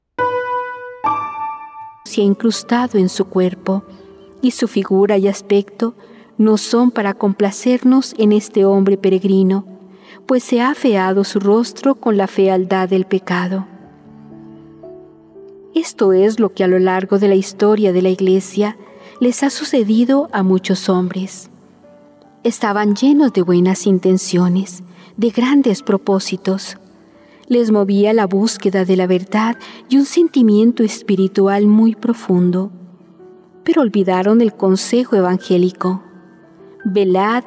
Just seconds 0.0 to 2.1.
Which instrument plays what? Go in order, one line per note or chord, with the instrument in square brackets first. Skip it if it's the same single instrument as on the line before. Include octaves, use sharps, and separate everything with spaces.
[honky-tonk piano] B4
A5 D6